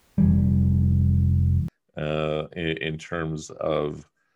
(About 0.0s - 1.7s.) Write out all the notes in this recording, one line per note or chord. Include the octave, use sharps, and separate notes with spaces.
F1 E3 G3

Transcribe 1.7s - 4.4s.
uh, in, in, terms of